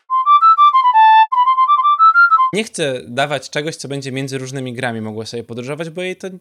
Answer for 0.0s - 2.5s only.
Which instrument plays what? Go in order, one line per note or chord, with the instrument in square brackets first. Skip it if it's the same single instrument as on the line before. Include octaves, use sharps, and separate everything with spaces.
[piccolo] C6
D6
E6
D6
C6
B5
A5
C6
B5
C6
C6
D6
C6
D6
E6
F6
E6
C6